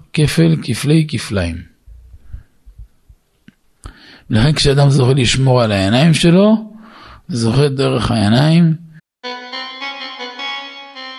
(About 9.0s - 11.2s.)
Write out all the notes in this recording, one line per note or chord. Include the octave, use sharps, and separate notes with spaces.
B3
C4
C#4
C4
B3
C#4
C4